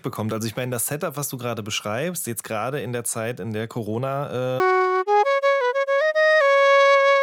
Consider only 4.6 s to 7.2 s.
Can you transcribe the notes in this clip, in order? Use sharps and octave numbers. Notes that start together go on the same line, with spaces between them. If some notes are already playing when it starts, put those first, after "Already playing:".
Already playing: F#4
G#4
C#5
C#5
B4
C#5
C#5
D#5
D#5
C#5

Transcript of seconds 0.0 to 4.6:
bekommt. Also ich meine, das Setup, was du gerade beschreibst, jetzt gerade in der Zeit, in der Corona